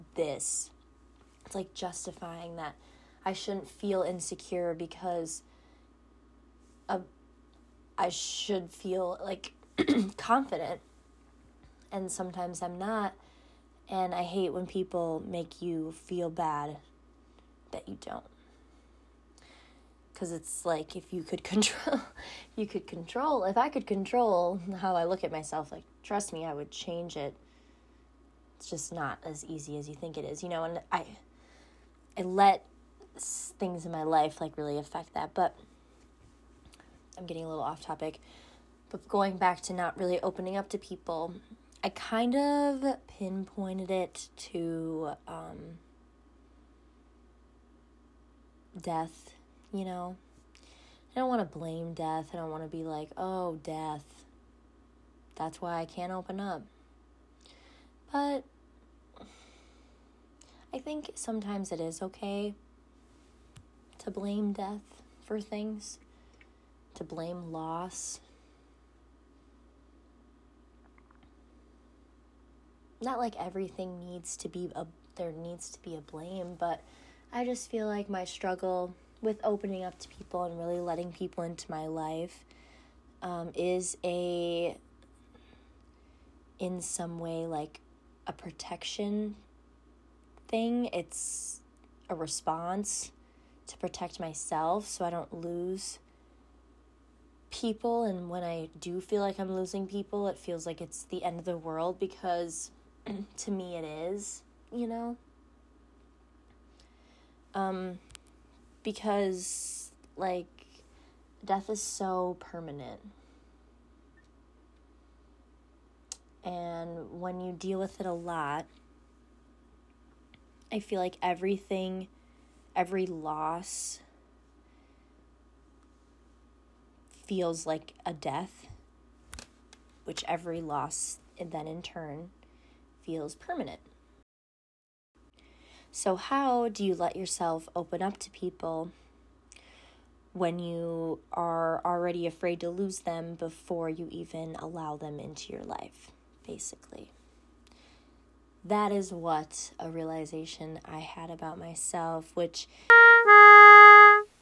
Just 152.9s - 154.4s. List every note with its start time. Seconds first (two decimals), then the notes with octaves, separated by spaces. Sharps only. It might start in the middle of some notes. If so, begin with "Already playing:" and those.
Already playing: A#4
153.27 G#4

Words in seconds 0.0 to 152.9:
this. It's like justifying that i shouldn't feel insecure because of, i should feel like confident. And sometimes i'm not. And i hate when people make you feel bad that you don't because it's like if you could control you could control if i could control how i look at myself like trust me i would change it it's just not as easy as you think it is, you know, and I I let things in my life like really affect that, but I'm getting a little off topic. But going back to not really opening up to people, I kind of pinpointed it to um, death, you know. I don't want to blame death. I don't want to be like, oh, death. That's why I can't open up. But I think sometimes it is okay to blame death for things, to blame loss. Not like everything needs to be a there needs to be a blame, but I just feel like my struggle with opening up to people and really letting people into my life um, is a in some way like a protection thing. It's a response to protect myself so i don't lose people. And when i do feel like i'm losing people it feels like it's the end of the world because to me it is you know? Um because like death is so permanent. And when you deal with it a lot, I feel like everything, every loss feels like a death, which every loss then in turn feels permanent. So, how do you let yourself open up to people when you are already afraid to lose them before you even allow them into your life, basically? That is what a realization I had about myself, which